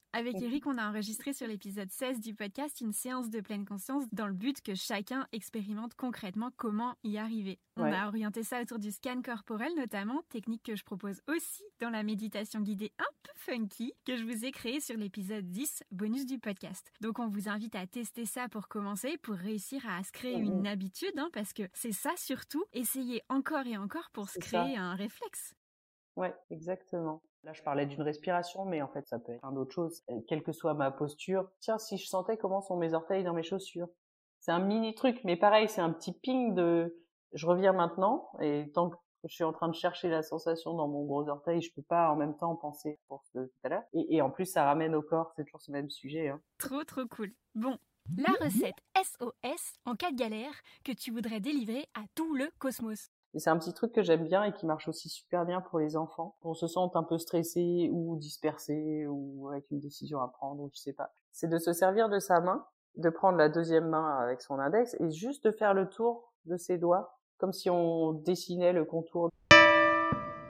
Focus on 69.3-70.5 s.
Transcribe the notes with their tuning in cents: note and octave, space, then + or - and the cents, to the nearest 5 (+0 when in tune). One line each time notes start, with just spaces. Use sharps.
E4 -20 D5 +15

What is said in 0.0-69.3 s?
Avec Eric, on a enregistré sur l'épisode 16 du podcast une séance de pleine conscience dans le but que chacun expérimente concrètement comment y arriver. On a orienté ça autour du scan corporel notamment, technique que je propose aussi dans la méditation guidée un peu funky que je vous ai créée sur l'épisode 10 bonus du podcast. Donc on vous invite à tester ça pour commencer, pour réussir à se créer une habitude, hein, parce que c'est ça surtout, essayer encore et encore pour se créer un réflexe. Ouais, exactement. Là, je parlais d'une respiration, mais en fait, ça peut être plein d'autres choses. Quelle que soit ma posture. Tiens, si je sentais comment sont mes orteils dans mes chaussures. C'est un mini truc, mais pareil, c'est un petit ping de je reviens maintenant, et tant que je suis en train de chercher la sensation dans mon gros orteil, je peux pas en même temps penser pour ce tout à l'heure. Et, en plus, ça ramène au corps, c'est toujours ce même sujet. Hein. Trop, trop cool. Bon, la recette SOS en cas de galère que tu voudrais délivrer à tout le cosmos. Et c'est un petit truc que j'aime bien et qui marche aussi super bien pour les enfants. On se sent un peu stressé ou dispersé ou avec une décision à prendre ou je sais pas. C'est de se servir de sa main, de prendre la deuxième main avec son index et juste de faire le tour de ses doigts comme si on dessinait le contour